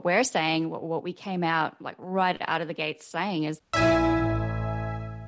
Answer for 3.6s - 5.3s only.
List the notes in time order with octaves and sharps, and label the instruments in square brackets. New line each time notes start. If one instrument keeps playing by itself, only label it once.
[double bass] A#1 E4 [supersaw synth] E5 G#5
[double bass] A1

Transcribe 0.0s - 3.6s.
we're saying, what, what, we came out like right out of the gates saying is